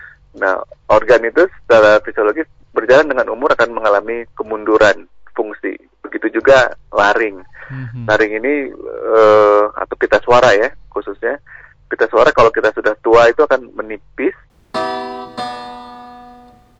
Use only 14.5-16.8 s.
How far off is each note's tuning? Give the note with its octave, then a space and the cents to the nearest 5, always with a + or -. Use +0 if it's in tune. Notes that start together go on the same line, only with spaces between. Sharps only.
B3 +10 E4 -35 G4 -25
B3 -15 D4 +35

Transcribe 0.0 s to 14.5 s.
Nah, organ itu secara fisiologis berjalan dengan umur akan mengalami kemunduran fungsi. Begitu juga laring. Mm-hmm. Laring ini uh, atau pita suara ya khususnya. Pita suara kalau kita sudah tua itu akan menipis